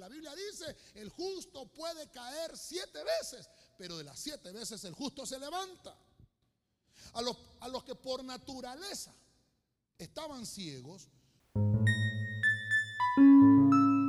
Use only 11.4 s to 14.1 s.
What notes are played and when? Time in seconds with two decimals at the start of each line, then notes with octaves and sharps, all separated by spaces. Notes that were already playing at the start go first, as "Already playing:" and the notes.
11.56 G#2
11.74 A2
11.87 A#6
12.43 A6
12.71 A6
13.00 B5
13.17 C#4
13.42 A2
13.57 C#3
13.72 E6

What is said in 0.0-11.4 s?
La Biblia dice, el justo puede caer siete veces, pero de las siete veces el justo se levanta. A los, a los que por naturaleza estaban ciegos,